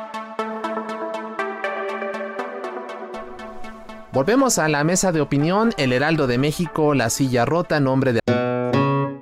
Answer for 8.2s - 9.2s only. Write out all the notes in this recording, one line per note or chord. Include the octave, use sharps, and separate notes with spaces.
B2
C#3